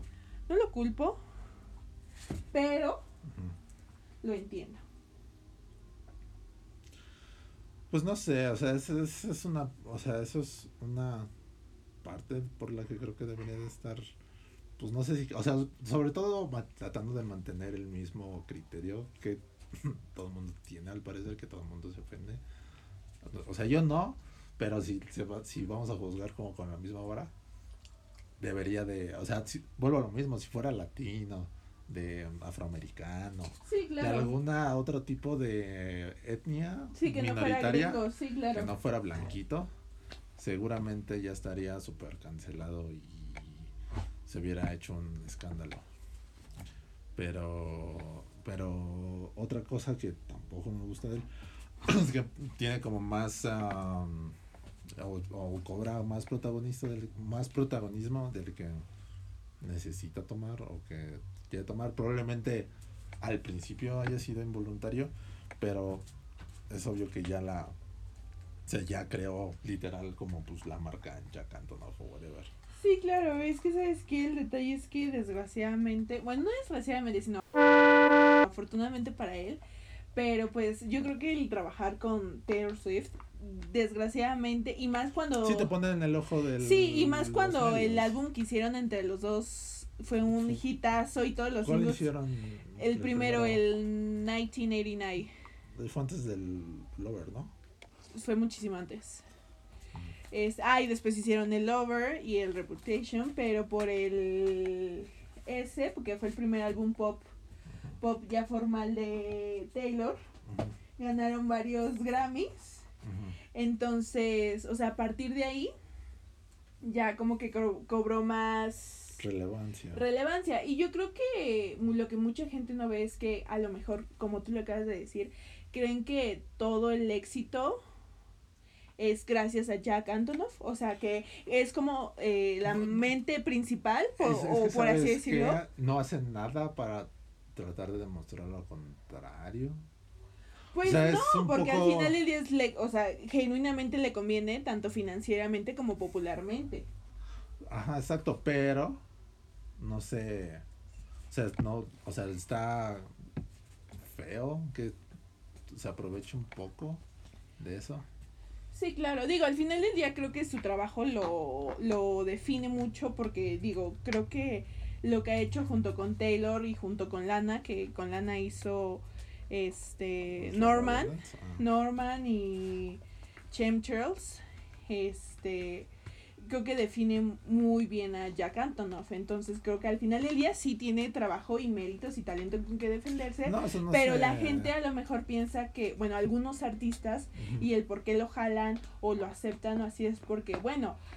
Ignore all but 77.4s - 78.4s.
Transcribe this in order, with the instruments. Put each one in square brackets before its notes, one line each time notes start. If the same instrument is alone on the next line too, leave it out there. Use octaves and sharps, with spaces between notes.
[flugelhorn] D4 [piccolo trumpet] B4
[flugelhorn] D4 [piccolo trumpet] B4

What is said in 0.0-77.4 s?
no lo culpo, pero lo entiendo. Pues no sé, o sea, es, es, es una, o sea, eso es una parte por la que creo que debería de estar, pues no sé si, o sea, sobre todo tratando de mantener el mismo criterio que todo el mundo tiene, al parecer que todo el mundo se ofende. O sea, yo no, pero si, se va- si vamos a juzgar como con la misma vara, debería de, o sea, vuelvo a lo mismo, si fuera latino, de afroamericano, Sí, de alguna otro tipo de etnia Sí, que no fuera minoritaria, gringo, sí, claro. que no fuera blanquito, seguramente ya estaría súper cancelado y se hubiera hecho un escándalo. Pero, pero otra cosa que tampoco me gusta de él es que tiene como más am, o, o cobra más protagonista del, más protagonismo del que necesita tomar o que quiere tomar. Probablemente al principio haya sido involuntario, pero es obvio que ya la se ya creó literal como pues la marca Jack Antonoff o whatever. Sí, claro, es que sabes que el detalle es que desgraciadamente, bueno, no desgraciadamente, sino